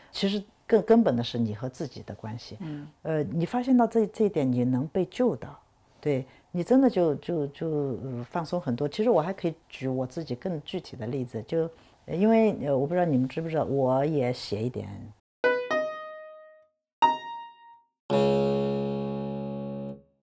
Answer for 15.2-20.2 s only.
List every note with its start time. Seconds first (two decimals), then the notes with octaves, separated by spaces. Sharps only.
15.44 B4
15.71 D#5
17.02 A#5
18.10 C#2 C#3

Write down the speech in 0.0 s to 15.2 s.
其实更根本的是你和自己的关系，嗯，呃，你发现到这这一点，你能被救到，对。你真的就就就放松很多。其实我还可以举我自己更具体的例子，就因为呃，我不知道你们知不知道，我也写一点